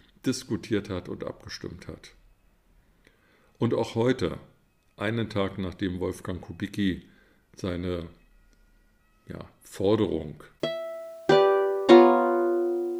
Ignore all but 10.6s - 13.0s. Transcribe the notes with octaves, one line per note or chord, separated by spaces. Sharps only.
E5
G4 B4 D5
B3 F4 C#5 A#5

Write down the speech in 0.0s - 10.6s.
diskutiert hat und abgestimmt hat. Und auch heute, einen Tag nachdem Wolfgang Kubicki seine ja, Forderung